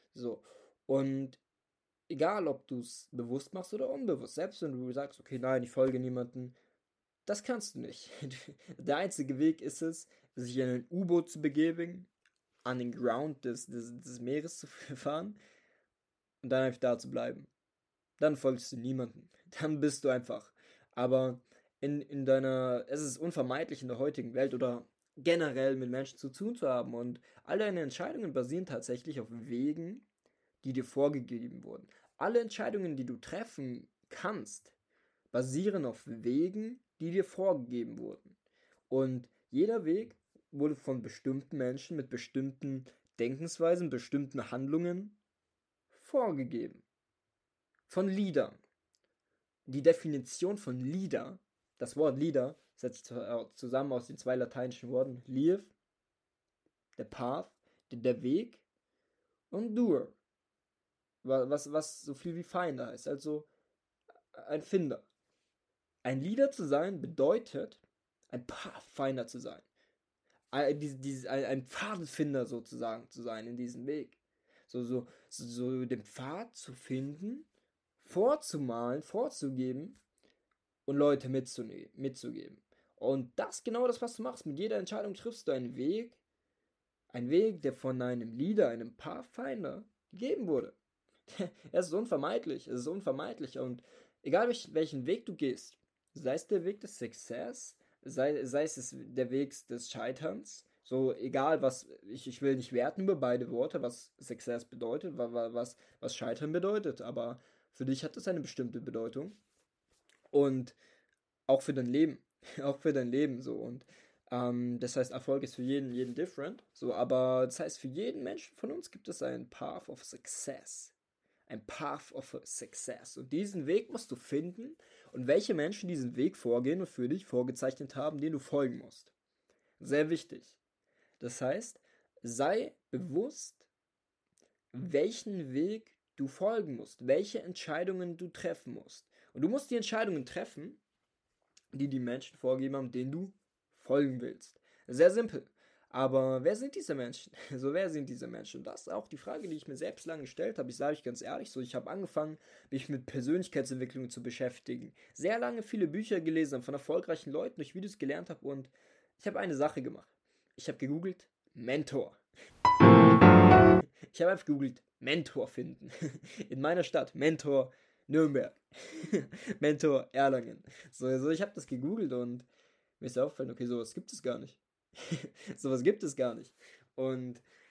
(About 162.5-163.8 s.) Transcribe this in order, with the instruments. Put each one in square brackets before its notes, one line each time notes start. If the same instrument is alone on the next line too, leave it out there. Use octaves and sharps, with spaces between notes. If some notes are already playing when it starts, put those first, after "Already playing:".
[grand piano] B5
A2 C3 E3 F3 A3 A#3
G2 F3 F#3 A3 F4
D1 E4 F#4 F#5